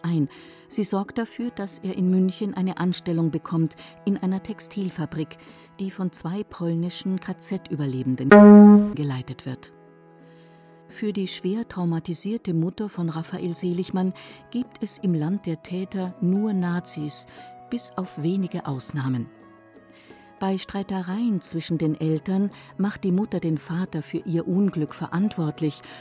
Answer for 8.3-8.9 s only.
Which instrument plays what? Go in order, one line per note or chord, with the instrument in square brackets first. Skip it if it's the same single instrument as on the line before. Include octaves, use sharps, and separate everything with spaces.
[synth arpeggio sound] G#3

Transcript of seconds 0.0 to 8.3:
ein. Sie sorgt dafür, dass er in München eine Anstellung bekommt in einer Textilfabrik, die von zwei polnischen KZ-Überlebenden